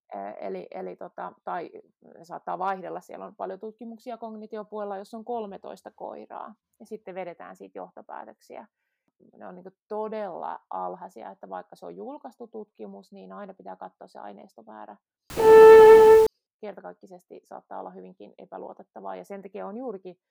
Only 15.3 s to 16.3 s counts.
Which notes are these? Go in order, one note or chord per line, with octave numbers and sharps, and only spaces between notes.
A4